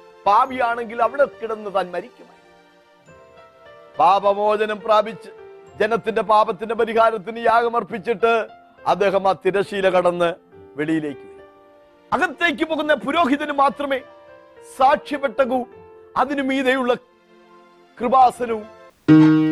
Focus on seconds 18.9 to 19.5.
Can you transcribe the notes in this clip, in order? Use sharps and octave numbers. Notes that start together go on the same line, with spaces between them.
D#3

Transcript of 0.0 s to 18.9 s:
പാപിയാണെങ്കിൽ അവിടെ കിടന്ന് താൻ മരിക്കുമായി പാപമോചനം പ്രാപിച്ച് ജനത്തിന്റെ പാപത്തിന്റെ പരിഹാരത്തിന് യാഗമർപ്പിച്ചിട്ട് അദ്ദേഹം ആ തിരശീല കടന്ന് വെളിയിലേക്ക് അകത്തേക്ക് പോകുന്ന പുരോഹിതന് മാത്രമേ സാക്ഷ്യപ്പെട്ടകവും അതിനു മീതെയുള്ള കൃപാസനവും